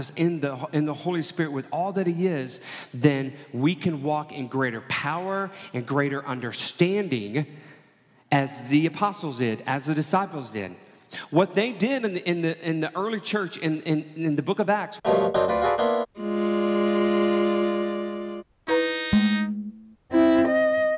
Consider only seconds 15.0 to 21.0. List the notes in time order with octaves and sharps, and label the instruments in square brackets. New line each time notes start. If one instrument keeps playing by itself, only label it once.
[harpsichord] G2 B2 D#3 F3 F#3 A3
F#2 F#3 C4 D4 D#4
D2 F4 B4 D5
F4 F#4 G#4 A4 B4 D5
A#3 B3 D4 E4 C6
[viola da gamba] G#3 F4 D5
[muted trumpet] D#4 [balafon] E4 B4 A#5
[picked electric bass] G#3 [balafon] A3
[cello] C4 E4
D#5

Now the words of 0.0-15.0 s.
us in the, in the Holy Spirit with all that He is, then we can walk in greater power and greater understanding as the apostles did, as the disciples did. What they did in the, in the, in the early church, in, in, in the book of Acts,